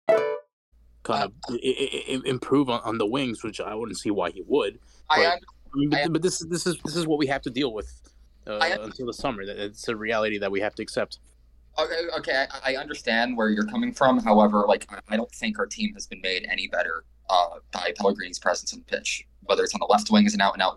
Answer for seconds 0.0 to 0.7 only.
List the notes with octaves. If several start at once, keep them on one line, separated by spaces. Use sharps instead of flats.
A4 B4 D5 E5